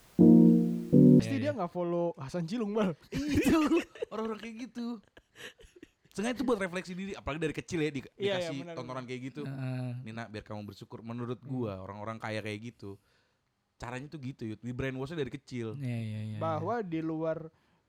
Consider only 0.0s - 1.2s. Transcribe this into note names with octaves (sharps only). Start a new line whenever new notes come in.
F3 A#3 D#4
D3 F#3 B3